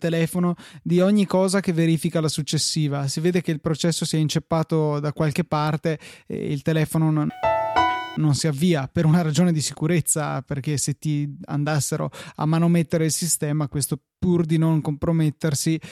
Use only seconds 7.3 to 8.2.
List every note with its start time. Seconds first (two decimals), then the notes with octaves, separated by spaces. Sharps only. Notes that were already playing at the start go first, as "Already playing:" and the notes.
Already playing: F#5
7.43 E5 A5
7.76 F#5 B5